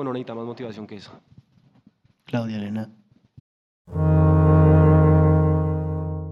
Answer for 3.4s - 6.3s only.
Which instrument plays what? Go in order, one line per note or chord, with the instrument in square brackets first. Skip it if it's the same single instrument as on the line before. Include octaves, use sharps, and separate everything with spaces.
[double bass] F2 D#3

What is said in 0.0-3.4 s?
no necesita más motivación que eso. Claudia Elena.